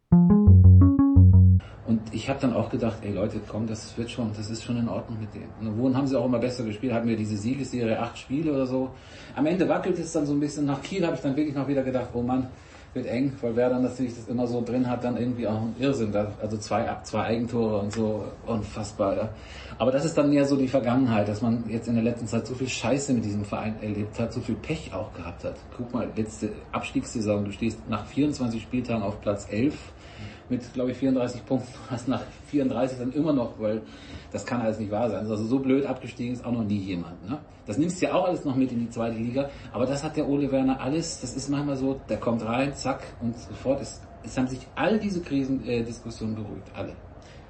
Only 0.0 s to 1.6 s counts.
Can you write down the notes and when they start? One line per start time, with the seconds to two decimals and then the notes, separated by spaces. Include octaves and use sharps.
0.12 F3
0.30 G#3
0.47 F#2
0.64 F#2
0.81 C#4
0.99 C#4
1.16 F#2
1.33 F#2